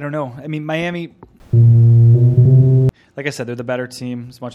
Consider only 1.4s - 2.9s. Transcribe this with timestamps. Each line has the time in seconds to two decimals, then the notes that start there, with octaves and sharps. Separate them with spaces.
1.53 A#2
2.14 B2
2.37 B2
2.45 C3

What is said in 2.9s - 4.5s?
like I said, they're the better team as much